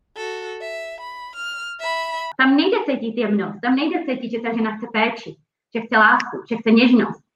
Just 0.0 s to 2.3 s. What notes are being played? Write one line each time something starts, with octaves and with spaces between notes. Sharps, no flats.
F#4 A4
E5
B5
F6
E5 B5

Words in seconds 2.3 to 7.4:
Tam nejde cítit jemnost, tam nejde cítit, že ta žena chce péči, že chce lásku, že chce něžnost.